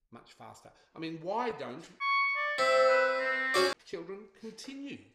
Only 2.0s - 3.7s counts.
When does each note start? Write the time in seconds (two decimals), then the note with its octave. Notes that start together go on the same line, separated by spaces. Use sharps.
2.01 C#6
2.36 D5
2.58 C4 E5
2.89 B4
3.19 C4
3.54 C#4 F#4 D5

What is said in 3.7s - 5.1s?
children continue